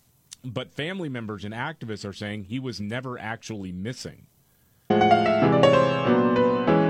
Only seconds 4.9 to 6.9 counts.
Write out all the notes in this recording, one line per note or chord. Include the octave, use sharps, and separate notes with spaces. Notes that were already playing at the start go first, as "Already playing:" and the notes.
Already playing: A2 F3 G#3 F#5
F#5
F5
E5
C3 E3 G#3
D5
C#5
C5
A#2 F#3 B3 D4
B4
E3 G#3 C#4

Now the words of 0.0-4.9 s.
but family members and activists are saying he was never actually missing.